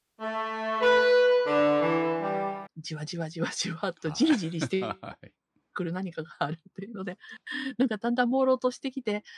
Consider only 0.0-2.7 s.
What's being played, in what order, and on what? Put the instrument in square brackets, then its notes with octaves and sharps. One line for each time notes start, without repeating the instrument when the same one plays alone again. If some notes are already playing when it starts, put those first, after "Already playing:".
[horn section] A3
B4
D3
E3
G3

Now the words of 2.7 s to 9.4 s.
じわじわじわじわっとじりじりしてはい。くる何かがあるっていうので、なんかだんだん朦朧としてきて、